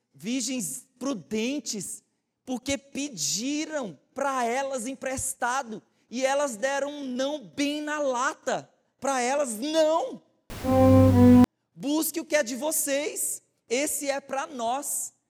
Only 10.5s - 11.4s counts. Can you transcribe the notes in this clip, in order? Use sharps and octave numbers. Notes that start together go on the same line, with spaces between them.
G2 C4
B3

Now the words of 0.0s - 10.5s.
virgens prudentes, porque pediram para elas emprestado e elas deram um não bem na lata. Para elas, não.